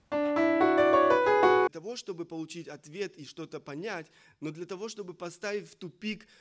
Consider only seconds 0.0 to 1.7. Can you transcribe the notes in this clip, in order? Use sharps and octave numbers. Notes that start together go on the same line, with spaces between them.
D4
E4
F#4
D5
C#5
B4
G#4
F#4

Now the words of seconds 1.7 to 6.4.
того, чтобы получить ответ и что-то понять, но для того, чтобы поставить в тупик